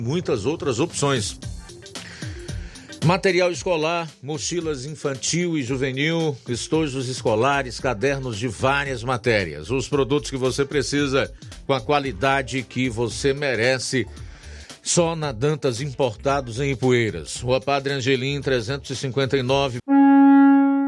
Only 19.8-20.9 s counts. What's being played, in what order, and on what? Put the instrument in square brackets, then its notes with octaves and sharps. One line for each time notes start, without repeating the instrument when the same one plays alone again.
[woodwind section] C#4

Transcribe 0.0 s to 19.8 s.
muitas outras opções. Material escolar, mochilas infantil e juvenil, estojos escolares, cadernos de várias matérias. Os produtos que você precisa com a qualidade que você merece. Só na Dantas Importados em Ipueiras. Rua Padre Angelim 359,